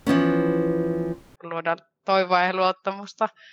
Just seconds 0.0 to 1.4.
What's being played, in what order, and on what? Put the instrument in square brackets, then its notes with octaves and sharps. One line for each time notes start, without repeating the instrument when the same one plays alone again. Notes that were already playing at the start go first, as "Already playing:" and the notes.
[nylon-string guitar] E3 F3 B3 C#4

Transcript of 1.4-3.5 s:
luoda toivoa ja luottamusta.